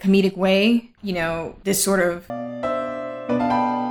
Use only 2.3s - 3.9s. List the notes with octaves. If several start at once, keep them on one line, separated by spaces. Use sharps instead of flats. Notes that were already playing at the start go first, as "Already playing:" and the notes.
Already playing: B2 D5 F5
C5 E5
B2 B4 D5
F5 A5
G5 B5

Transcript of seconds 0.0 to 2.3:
comedic way. You know, this sort of